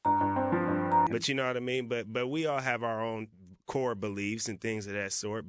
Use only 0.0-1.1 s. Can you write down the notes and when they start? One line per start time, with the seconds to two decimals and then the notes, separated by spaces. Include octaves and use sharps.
0.05 G2 A#5
0.21 G2
0.36 C4
0.52 F3
0.68 G2
0.92 A#5